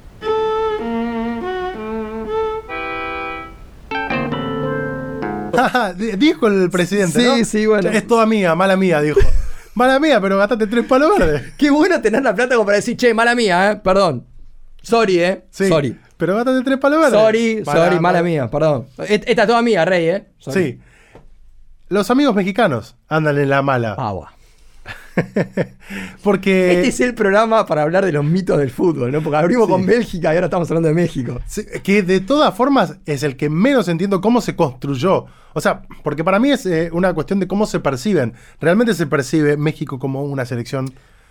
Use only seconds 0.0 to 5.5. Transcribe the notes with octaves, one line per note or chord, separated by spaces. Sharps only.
A4
A#3
F#4
A3
A4
C4 E4 G4 B4
C#4 A4 G5
E2 D3 A#3 C4 C5 G5
A1 C4 A4 B5
D3 C5
G#2 F4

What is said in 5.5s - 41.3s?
Ah, di- dijo el presidente, Sí, ¿no? sí, bueno. Es toda mía, mala mía, dijo. mala mía, pero gastate tres palos verdes. Qué bueno tener la plata como para decir, che, mala mía, eh, perdón. Sorry, eh. Sí, Sorry. Pero gastate tres palos verdes. Sorry, sorry, mala mía, perdón. Esta es toda mía, Rey, eh. Sorry. Sí. Los amigos mexicanos andan en la mala. Agua. Porque. Este es el programa para hablar de los mitos del fútbol, ¿no? Porque abrimos con Bélgica y ahora estamos hablando de México. Sí, Que de todas formas es el que menos entiendo cómo se construyó. O sea, porque para mí es eh, una cuestión de cómo se perciben. Realmente se percibe México como una selección